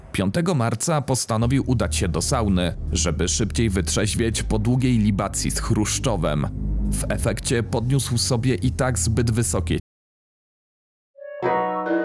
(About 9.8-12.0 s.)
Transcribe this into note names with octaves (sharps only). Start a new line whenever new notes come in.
C#5 D5
F#3 D#4 B4 A#5 C#6 E6
E4 G#4 A#4 D5 D#5 F#6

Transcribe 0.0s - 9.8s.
5 marca postanowił udać się do sauny, żeby szybciej wytrzeźwieć po długiej libacji z Chruszczowem. W efekcie podniósł sobie i tak zbyt wysokie